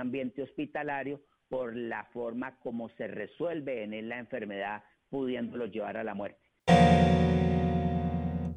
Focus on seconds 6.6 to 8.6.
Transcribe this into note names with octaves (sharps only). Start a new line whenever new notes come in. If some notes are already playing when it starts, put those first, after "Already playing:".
E2 B2 D3 F3 F#3 A#3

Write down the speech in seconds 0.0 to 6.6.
ambiente hospitalario por la forma como se resuelve en él la enfermedad, pudiéndolo llevar a la muerte.